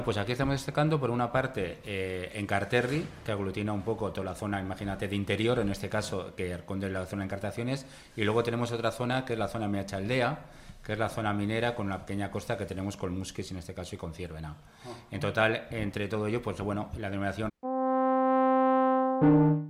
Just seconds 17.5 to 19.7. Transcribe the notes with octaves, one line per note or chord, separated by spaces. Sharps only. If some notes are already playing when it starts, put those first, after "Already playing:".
C4
D#3 D4